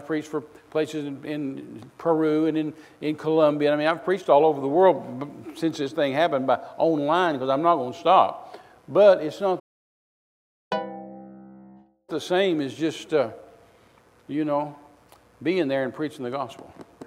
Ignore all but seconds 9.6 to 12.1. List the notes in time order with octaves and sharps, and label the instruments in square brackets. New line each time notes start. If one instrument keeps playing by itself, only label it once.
[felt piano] C2 [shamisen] B4 [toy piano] C5 D#5 G5